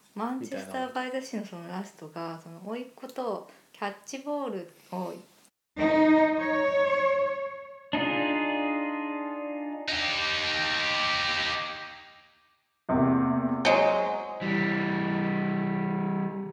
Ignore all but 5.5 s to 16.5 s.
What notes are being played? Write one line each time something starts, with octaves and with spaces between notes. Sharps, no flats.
D#4
C#5
D4 D#4 F4 G#4
D#4 G4
E2 C3 A#3
F#3 G#3 C5 C#5 D#5
E3 G3